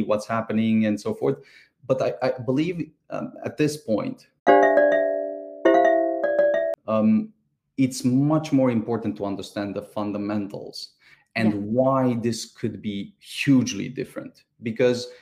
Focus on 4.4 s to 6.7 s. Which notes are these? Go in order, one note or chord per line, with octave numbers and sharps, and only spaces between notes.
D4 G4 C5 D5 F5
E5
D5
E5
E4 G4 C5 E5
F5
E5
D5
D5
E5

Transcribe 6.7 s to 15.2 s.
um, it's much more important to understand the fundamentals and yeah. why this could be hugely different. Because